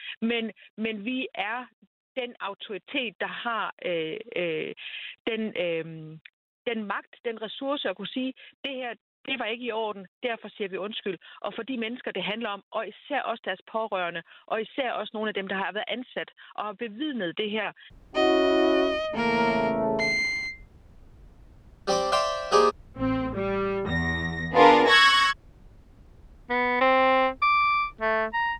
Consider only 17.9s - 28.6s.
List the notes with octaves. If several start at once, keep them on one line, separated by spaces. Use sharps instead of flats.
C#4 E4 F#4 D#5
E2 C#3 A3 A#3 A#4
C7
G3 C4 D5 C6 D6
C5 D5 E5 F5 G5 C6
G3 A#3 D#4 G#4 C5 D5
A1 C4
G3
E2 A#6
B3 D4 F4 G#4 A#4
C#6 E6 F#6 G#6 A#6
B3
C4
D6
A3
A#5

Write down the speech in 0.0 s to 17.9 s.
men, men vi er den autoritet, der har øh, øh, den, øh, den magt, den ressource at kunne sige, det her, det var ikke i orden, derfor siger vi undskyld. Og for de mennesker, det handler om, og især også deres pårørende, og især også nogle af dem, der har været ansat og har bevidnet det her,